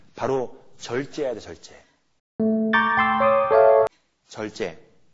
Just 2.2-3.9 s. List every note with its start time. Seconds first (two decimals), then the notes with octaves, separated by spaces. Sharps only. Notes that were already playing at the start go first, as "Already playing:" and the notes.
2.40 A3
2.73 A#5 C#6 D6 G6 A6
2.97 G5 C6 E6
3.20 C#5 D6 D#6
3.51 A4 C#5 E5 F5